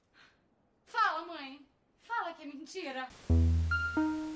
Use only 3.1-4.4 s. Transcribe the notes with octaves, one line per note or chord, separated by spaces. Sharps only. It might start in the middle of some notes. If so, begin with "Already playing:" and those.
E2
F6
D#4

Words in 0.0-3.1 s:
Fala, mãe. Fala que é mentira.